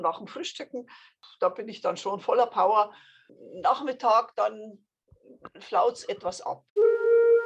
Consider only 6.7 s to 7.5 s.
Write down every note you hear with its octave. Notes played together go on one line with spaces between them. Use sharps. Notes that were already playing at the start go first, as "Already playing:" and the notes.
G#4
A#4